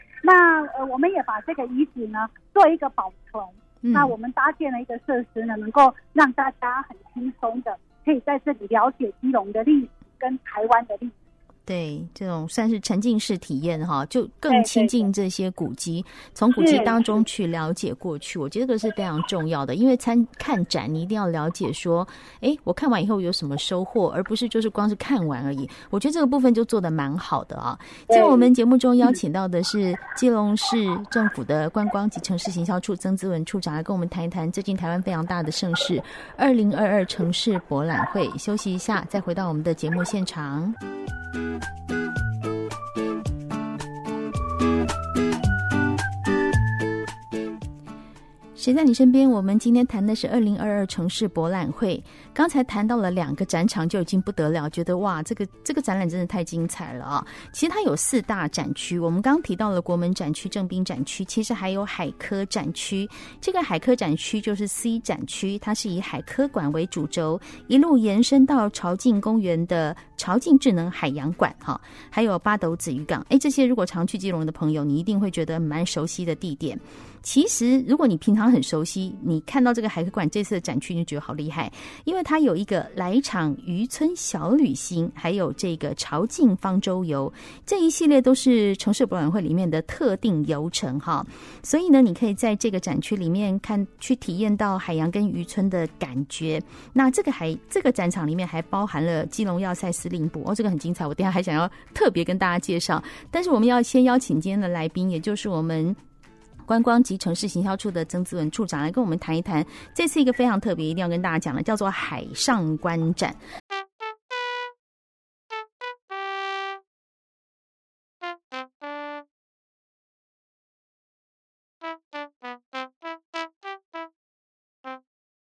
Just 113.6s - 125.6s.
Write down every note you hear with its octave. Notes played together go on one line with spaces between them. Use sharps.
G4
A4
B4
A4
B4
G4
F4
C4
D4
E4
D4
B3
C4
E4
E4
G4
E4
C4